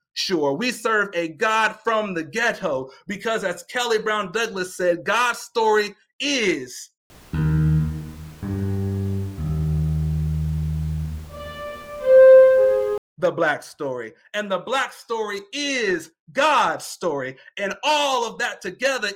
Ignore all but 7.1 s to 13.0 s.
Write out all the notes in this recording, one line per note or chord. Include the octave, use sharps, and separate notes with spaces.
D#2
G2
D#2
D5
C5
G#4